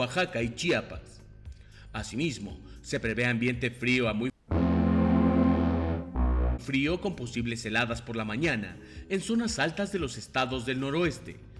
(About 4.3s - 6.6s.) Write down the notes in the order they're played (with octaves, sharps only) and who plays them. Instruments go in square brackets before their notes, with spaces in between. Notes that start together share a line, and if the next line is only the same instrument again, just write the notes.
[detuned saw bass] E2 [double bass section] F3 A3 C4
[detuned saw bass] B1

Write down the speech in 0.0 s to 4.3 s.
Oaxaca y Chiapas. Asimismo, se prevé ambiente frío a muy